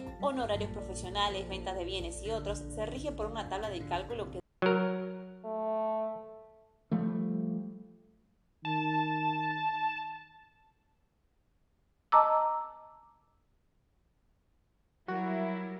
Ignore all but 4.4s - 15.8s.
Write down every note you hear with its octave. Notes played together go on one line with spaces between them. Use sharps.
F#3 A#4
A3
F3 G3 A3
D#3 A5
D#5 A5 A#5 D6 E6
F#3 G3 E4 F#4 A#4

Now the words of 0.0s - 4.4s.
honorarios profesionales, ventas de bienes y otros, se rige por una tabla de cálculo que